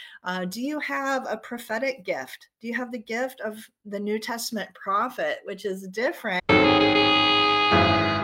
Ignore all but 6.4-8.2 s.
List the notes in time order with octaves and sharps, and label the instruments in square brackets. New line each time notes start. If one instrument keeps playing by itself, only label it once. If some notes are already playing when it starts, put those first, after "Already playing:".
[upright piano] A1 G#2 D#3 F#3 C4 [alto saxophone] A4
[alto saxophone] G#4
G#4
G#4
[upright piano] G#1 F#2 E3 G#3